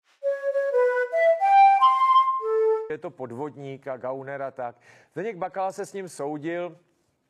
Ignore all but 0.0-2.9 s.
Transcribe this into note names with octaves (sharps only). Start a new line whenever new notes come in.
C#5
C#5
B4
E5
G5
C6
A4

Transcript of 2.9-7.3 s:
je to podvodník a gauner a tak. Zdeněk Bakala se s ním soudil,